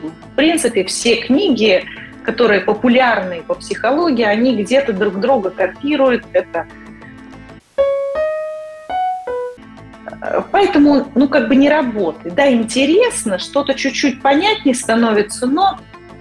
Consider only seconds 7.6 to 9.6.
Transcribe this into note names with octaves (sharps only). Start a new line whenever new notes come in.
C#5
D#5
F#5
B4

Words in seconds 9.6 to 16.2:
Поэтому, ну, как бы не работает. Да, интересно, что-то чуть-чуть понятнее становится, но